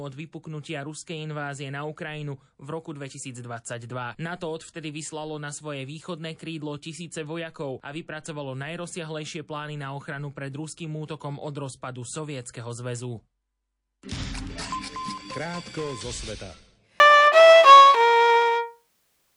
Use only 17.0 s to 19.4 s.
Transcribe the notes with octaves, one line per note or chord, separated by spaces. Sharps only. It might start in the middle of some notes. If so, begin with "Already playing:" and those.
Already playing: D5
E5
C#5
A#4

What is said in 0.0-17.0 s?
od vypuknutia ruskej invázie na Ukrajinu v roku 2022. NATO odvtedy vyslalo na svoje východné krídlo tisíce vojakov a vypracovalo najrozsiahlejšie plány na ochranu pred ruským útokom od rozpadu Sovietskeho zväzu. Krátko zo sveta.